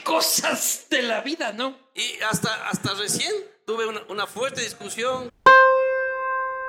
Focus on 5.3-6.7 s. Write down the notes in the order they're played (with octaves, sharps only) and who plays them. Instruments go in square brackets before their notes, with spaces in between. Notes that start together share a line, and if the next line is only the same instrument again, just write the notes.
[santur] C5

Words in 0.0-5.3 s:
cosas de la vida, ¿no? Y hasta, hasta recién tuve una, una fuerte discusión